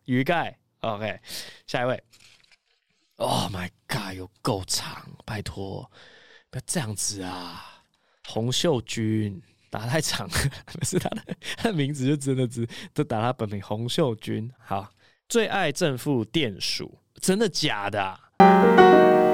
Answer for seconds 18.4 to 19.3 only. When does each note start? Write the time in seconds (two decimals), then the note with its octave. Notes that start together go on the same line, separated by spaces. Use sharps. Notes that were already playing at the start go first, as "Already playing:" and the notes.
Already playing: F#3 G#3 G4 G5
18.63 A#3
18.78 F#4 F#5
18.93 D#4